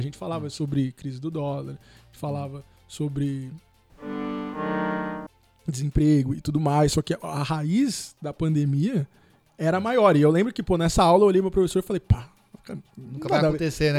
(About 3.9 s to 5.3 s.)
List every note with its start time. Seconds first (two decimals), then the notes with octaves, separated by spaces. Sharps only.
4.01 D3 G3 B3 D4
4.55 D#3 F#3 A3 D4